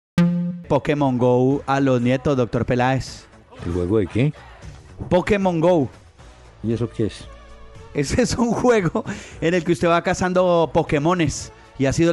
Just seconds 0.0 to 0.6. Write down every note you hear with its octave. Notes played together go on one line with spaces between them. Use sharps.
F3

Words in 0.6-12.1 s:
Pokémon Go a los nietos, doctor Peláez. ¿El juego de qué? Pokémon Go. ¿Y eso qué es? Ese es un juego en el que usted va cazando Pokémones y ha sido